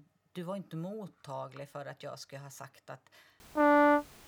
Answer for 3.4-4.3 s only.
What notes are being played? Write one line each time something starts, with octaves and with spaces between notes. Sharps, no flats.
D4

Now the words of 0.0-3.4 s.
du var inte mottaglig för att jag skulle ha sagt att,